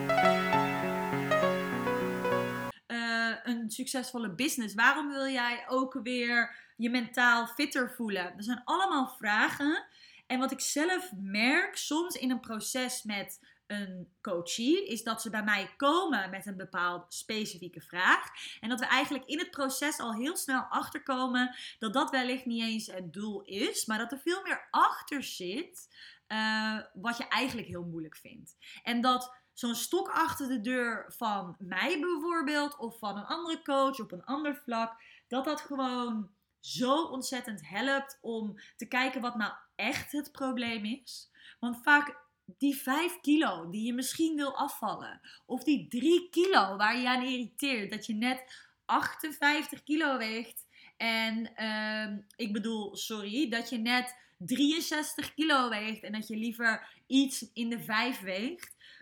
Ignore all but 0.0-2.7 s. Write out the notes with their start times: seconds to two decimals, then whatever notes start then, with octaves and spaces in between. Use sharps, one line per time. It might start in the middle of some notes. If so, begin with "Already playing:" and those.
Already playing: C#3 F#3
0.09 E5
0.18 F#5
0.23 F#3 E5
0.53 C#3 A5
0.83 F#3
1.13 C#3
1.31 D#5
1.42 F#3 C#5
1.72 B2
1.87 B4
2.01 F#3
2.25 B4
2.31 B2 C#5